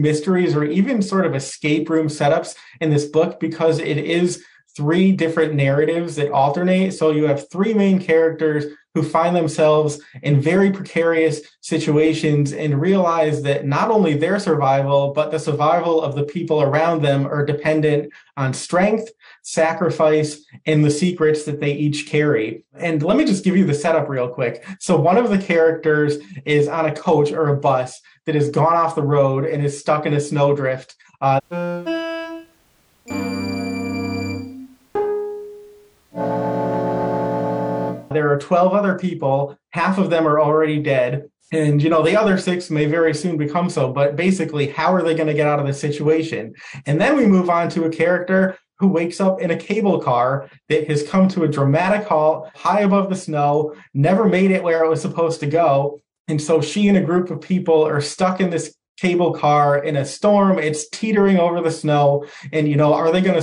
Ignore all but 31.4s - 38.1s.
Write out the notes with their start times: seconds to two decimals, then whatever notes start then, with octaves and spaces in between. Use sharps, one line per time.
31.52 F3
31.87 E4
33.08 G2 A#3 C4 D7
34.95 G#4
36.14 B2 F3 F#3 A3 D4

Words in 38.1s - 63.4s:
there are 12 other people. Half of them are already dead. And, you know, the other six may very soon become so, but basically, how are they going to get out of this situation? And then we move on to a character who wakes up in a cable car that has come to a dramatic halt high above the snow, never made it where it was supposed to go. And so she and a group of people are stuck in this cable car in a storm. It's teetering over the snow. And, you know, are they going to